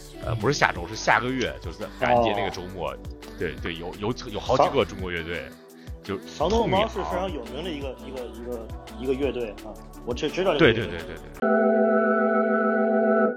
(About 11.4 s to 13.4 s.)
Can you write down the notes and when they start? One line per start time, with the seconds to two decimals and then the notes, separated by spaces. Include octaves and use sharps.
11.42 A3 B3 G4 E5 F#5